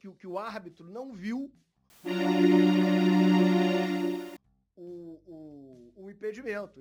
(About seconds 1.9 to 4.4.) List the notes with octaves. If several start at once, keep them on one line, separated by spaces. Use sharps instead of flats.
F#3 D4 F4 A#5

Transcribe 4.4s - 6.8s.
o, o, o impedimento.